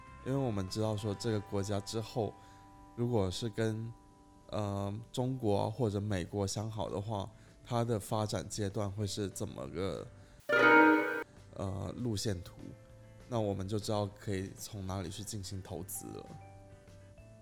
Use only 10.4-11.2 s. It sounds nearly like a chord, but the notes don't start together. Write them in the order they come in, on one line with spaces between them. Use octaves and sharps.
D5 A#4 G#4 B4 D#4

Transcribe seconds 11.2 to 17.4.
呃路线图？那我们就知道可以从哪里去进行投资了。